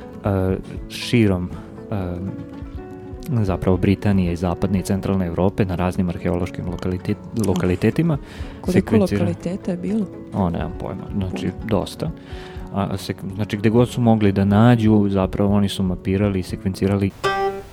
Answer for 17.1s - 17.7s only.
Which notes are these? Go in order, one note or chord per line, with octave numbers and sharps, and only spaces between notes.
G3 G4